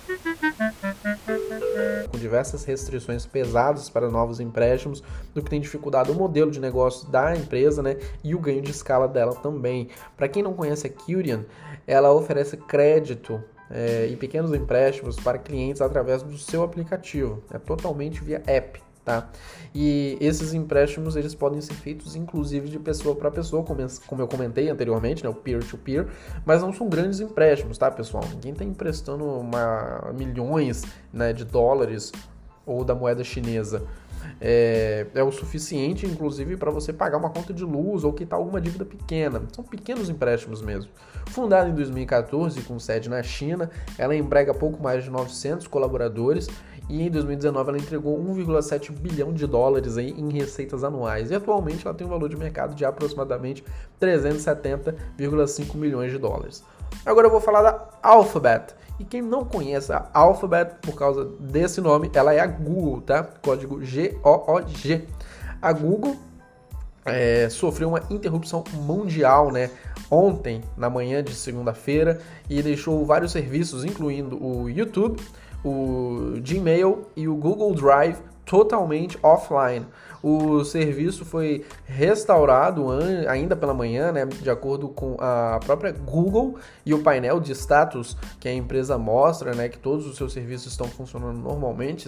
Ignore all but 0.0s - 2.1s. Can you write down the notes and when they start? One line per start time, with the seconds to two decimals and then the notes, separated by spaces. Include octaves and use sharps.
0.09 F#4
0.26 E4
0.43 D#4
0.60 A3
0.83 G3
1.05 G#3
1.27 A3 G4 A4
1.50 A3
1.61 A4 B4
1.74 G#3
1.79 A#4 C5